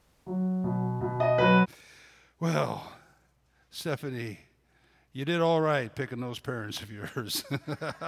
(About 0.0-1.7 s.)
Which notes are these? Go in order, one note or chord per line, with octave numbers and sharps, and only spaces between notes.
F#3
B2
B2
D#5
F#3 B4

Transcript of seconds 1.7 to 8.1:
Well, Stephanie, you did all right picking those parents of yours.